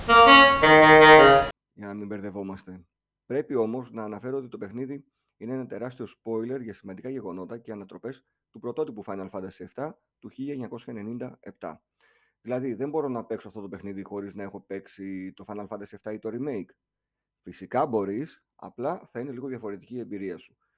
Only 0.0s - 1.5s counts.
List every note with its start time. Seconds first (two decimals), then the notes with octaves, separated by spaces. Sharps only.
0.09 A#3
0.26 C#4
0.63 D#3
0.81 D#3
1.00 D#3
1.18 C#3